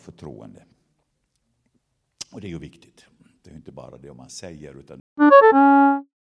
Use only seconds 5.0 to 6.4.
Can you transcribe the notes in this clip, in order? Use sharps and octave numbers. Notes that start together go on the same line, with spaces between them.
D4
C#5
A4
C#4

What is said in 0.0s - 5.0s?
förtroende. Och det är ju viktigt. Det är inte bara det man säger, utan